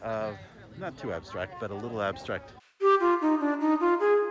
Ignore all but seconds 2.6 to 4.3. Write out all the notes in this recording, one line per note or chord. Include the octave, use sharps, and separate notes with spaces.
G4
F4
D#4
D4
D#4
F4
G#4